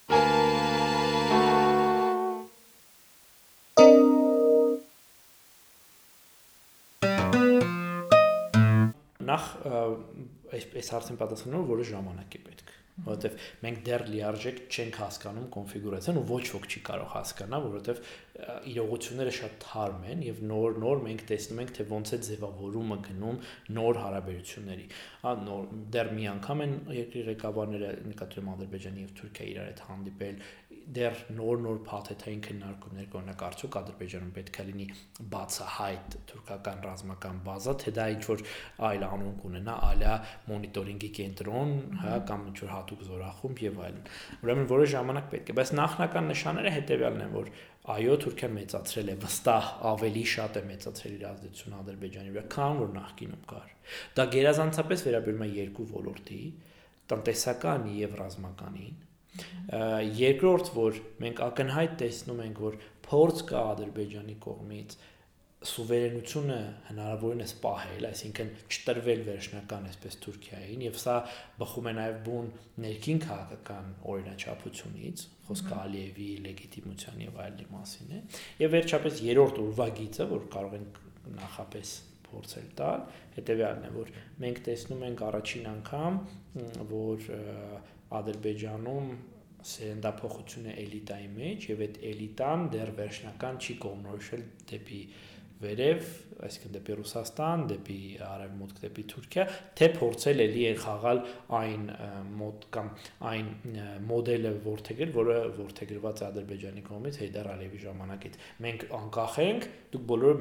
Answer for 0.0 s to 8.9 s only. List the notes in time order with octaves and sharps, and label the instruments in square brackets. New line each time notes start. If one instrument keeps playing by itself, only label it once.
[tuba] D2 [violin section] A#3 B4 A5 [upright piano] A#4 G#5
[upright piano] A3 [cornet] F#4
[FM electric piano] C4 D4 A#4 D#5
[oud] G3
F#2
B3
F3
D#5
A2